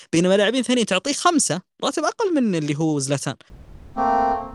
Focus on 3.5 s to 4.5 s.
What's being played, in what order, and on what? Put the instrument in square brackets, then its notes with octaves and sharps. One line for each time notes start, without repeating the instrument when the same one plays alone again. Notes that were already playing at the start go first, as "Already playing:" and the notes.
[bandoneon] A3 A#3 C4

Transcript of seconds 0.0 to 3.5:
بينما لاعبين ثانيين تعطيه خمسة. راتب أقل من اللي هو زلاتان